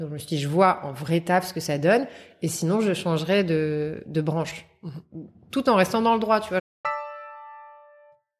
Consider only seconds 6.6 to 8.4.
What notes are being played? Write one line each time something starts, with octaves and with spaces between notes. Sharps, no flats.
D5 A5 D6 E6 B6